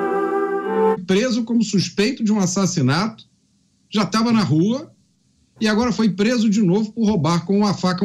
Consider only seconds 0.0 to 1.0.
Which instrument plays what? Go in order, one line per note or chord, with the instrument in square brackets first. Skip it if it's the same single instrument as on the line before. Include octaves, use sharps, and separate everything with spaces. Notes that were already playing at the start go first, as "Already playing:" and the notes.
Already playing: [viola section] F#3 B3 E4 [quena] G4
[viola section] G3 C4 F#4 [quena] A4